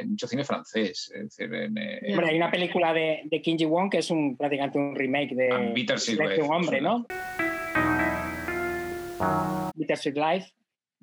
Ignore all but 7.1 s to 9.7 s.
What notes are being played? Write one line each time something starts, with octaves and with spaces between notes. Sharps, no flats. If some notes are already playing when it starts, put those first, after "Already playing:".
Already playing: F#4
E4
E2 B2 F#3 D#4
E4
F4
F#2 D#3 F#3